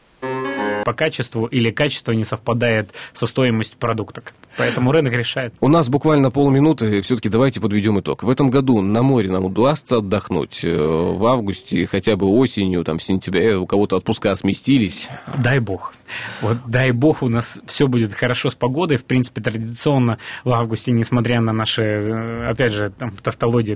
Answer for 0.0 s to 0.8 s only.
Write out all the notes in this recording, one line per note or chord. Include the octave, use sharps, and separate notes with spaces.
C3
C#4
G#2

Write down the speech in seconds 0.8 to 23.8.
по качеству или качество не совпадает со стоимостью продукта. Поэтому рынок решает. У нас буквально полминуты, все-таки давайте подведем итог. В этом году на море нам удастся отдохнуть э, в августе, хотя бы осенью, там, в сентябре, у кого-то отпуска сместились. Дай бог. Вот дай бог у нас все будет хорошо с погодой. В принципе, традиционно в августе, несмотря на наши, э, опять же, там, тавтологии,